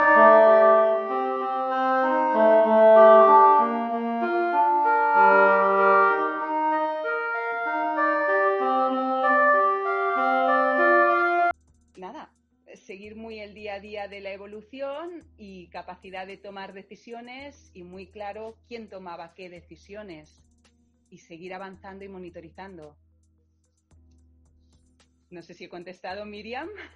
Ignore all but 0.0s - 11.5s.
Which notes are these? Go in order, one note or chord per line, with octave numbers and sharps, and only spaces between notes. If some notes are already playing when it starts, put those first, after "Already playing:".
Already playing: D#4 D5
A3
G4
G4
C4
C4
C5
D#4
A3
A3
G4
D4
A#3
A#3
F4
D4
A#4
G3
G4
A#4
D#4
D#4
D#5
A#4
F5
D#4
D5
G4
C4
C4
D5
G4
F5
C4
D5
F4
F5